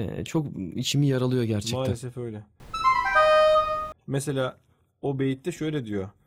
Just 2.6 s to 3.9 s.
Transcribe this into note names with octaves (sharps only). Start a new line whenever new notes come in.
E6
C6
B5
G5
D#5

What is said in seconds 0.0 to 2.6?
e, çok içimi yaralıyor gerçekten. Maalesef öyle.